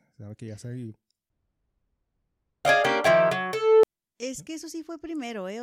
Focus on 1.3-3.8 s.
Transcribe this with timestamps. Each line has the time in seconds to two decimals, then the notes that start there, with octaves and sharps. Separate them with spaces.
2.65 G#4 D5 D#5 F5
2.84 A#3 C#4 D4 G4
3.04 D#3 F3 E4 G4
3.31 F#3
3.53 A4